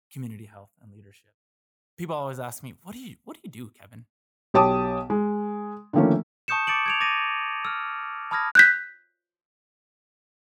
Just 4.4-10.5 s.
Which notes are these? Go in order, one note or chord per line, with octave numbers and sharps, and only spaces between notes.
B1 G4 C#5 A5 D6 D#6
G#3
D3 D#3 F3 A3 A#3 C#4
A5 C#6 D#6 G6 C#7 E7
D6 A6 C#7 D7 F#7
G#6 D7 F7
D6 A6 A#6 D#7
E6 F6
A5 B5 D#6 F6 G#6 A#6
F#6 G6 B6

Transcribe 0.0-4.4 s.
community health and leadership. People always ask me, "What do you What do you do, Kevin?"